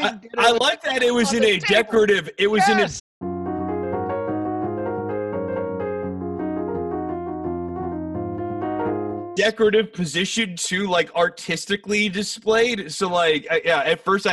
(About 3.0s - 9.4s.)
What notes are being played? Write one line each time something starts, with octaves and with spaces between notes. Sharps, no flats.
F#2 F4
D#4 F#4
F#2 F#4
F4 G#4
C5
G#2 F#4 A#4
A#4 C#5
G#2 D#4 F#4
D#4 F#4
G#2 F4 G#4
C5
F#4 A#4
G#2
G#4 C5
F#2 A#4 C#5
C5
A#4 C#5
F#2
G#4 C5
F#2
F4 G#4
F#2 D#4 F#4
F4 G#4
A#4
F2 F4 G#4
D#4 F#4
F2 F4
D#4 F#4
F2 F4
F4
F#4
F2 F4
D#4
G#2 F4
F4
G#2
D#4 F#4
A#4
G#2 F4 G#4
F4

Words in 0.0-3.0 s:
I, dinner I like that it was in a table. decorative it was Yes.